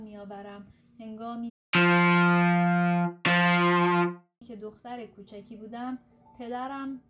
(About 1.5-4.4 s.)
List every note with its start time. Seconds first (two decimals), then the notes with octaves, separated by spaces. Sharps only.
1.75 F3
3.26 F3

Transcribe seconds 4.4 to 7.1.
که دختر کوچکی بودم پدرم